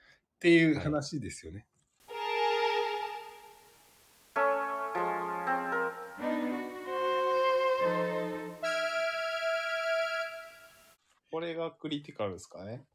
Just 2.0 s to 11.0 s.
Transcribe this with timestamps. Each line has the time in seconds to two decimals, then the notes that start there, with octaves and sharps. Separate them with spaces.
2.12 G#4 A#4 A5
4.36 A3 C#4
4.95 F3 G#3
5.47 C4
5.72 A#4
6.20 B3 D4 D#4
6.54 F#4
6.89 C5
7.83 F3 D#4 A4
8.62 E5 F6 G#6 D7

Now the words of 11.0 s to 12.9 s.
これがクリティカルですかね。